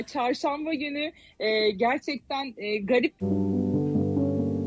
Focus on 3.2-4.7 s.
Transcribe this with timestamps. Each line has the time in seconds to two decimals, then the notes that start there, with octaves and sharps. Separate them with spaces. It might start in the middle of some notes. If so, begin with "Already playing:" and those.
Already playing: G2 F#3
3.30 D4
3.52 B3
3.73 D3
3.95 G2
4.16 C#4
4.37 A#3